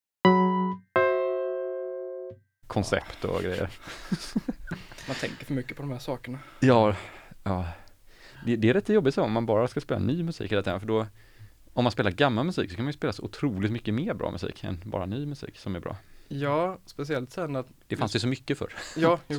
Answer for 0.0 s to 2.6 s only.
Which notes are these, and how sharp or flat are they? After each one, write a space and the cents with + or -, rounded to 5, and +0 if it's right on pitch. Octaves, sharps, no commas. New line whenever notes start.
F#3 +0 G#4 +20 B5 +0
F#4 +0 C5 +15 E5 -20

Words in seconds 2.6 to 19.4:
koncept och grejer. Man tänker för mycket på de här sakerna. Ja, ja. Det, det är rätt jobbigt så om man bara ska spela ny musik hela tiden för då om man spelar gammal musik så kan man ju spela så otroligt mycket mer bra musik än bara ny musik som är bra. Ja, speciellt sen att, Det fanns ju så mycket förr. ja.